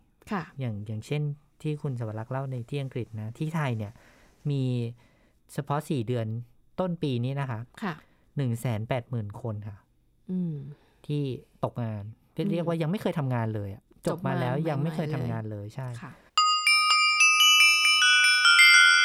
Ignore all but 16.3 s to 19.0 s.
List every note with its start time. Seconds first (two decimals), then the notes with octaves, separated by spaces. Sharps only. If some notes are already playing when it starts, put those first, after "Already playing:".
16.38 D#6
16.67 D7
16.91 D#6
17.20 E7
17.40 F#7
17.60 D7
17.85 D7
18.02 F#6
18.24 D7
18.45 F6
18.59 C7
18.74 F#6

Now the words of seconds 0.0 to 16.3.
ค่ะ อย่างอย่างเช่นที่คุณสวรักษ์เล่าในที่อังกฤษนะ ที่ไทยเนี่ยมีเฉพาะสี่เดือนต้นปีนี้นะคะค่ะหนึ่งแสนแปดหมื่นคนค่ะอืมที่ตกงานเรียกว่ายังไม่เคยทำงานเลยอะจบมาแล้วจบมายังไม่เคยใหม่ๆทำงานเลยใช่ค่ะ